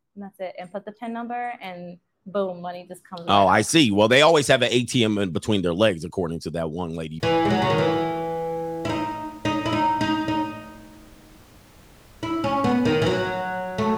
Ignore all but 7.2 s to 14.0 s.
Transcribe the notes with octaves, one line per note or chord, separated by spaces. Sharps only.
E3
G#3
F#3
C#3
D#3
E3
E4
D#4
D#4
E4
D#4
D#4
D#4
E4
C#4
B3
D#3
E3
F#3
A3